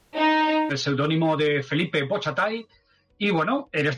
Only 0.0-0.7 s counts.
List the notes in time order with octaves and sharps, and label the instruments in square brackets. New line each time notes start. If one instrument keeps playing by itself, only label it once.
[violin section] D#4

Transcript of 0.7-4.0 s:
el seudónimo de Felipe Bochatay. Y bueno, eres